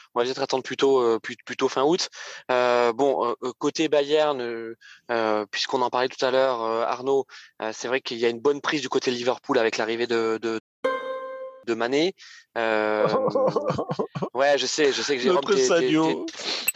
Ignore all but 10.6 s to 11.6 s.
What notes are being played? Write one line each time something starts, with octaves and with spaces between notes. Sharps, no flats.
C5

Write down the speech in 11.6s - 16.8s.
de Mané. ouais je sais je sais que j'ai Sadio.